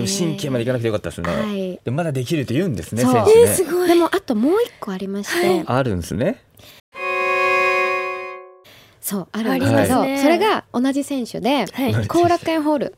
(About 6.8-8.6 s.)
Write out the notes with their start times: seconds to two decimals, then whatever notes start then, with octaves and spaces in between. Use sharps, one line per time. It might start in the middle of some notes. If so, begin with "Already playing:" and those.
6.98 F#4 C5 C#5 C6 D#6